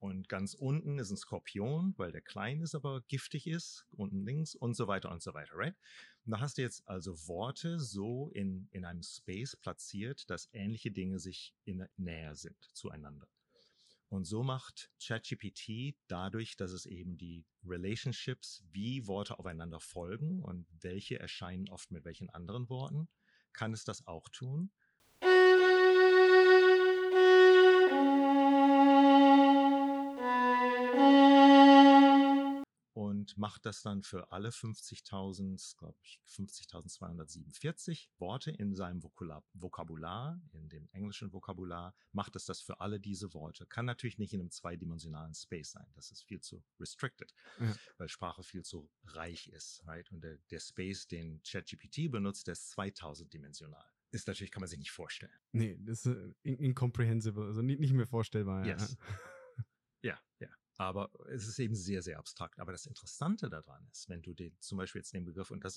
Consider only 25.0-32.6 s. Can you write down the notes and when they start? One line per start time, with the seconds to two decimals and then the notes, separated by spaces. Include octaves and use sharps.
25.24 F#4
25.61 F#4
27.13 F#4
27.91 C#4
30.19 B3
30.96 C#4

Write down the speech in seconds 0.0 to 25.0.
und ganz unten ist ein Skorpion, weil der klein ist, aber giftig ist, unten links und so weiter und so weiter, right? Und da hast du jetzt also Worte so in, in einem Space platziert, dass ähnliche Dinge sich in näher sind zueinander. Und so macht ChatGPT dadurch, dass es eben die Relationships, wie Worte aufeinander folgen und welche erscheinen oft mit welchen anderen Worten, kann es das auch tun.